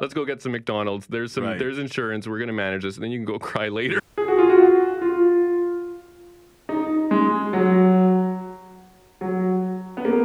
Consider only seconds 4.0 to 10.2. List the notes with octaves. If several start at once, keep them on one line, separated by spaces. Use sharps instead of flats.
G#4
F#4
F4
F#4
F4
D#4
G#3
F#3
F#3
B3
A#3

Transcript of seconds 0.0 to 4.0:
Let's go get some McDonald's. There's some. Right. There's insurance. We're gonna manage this, and then you can go cry later.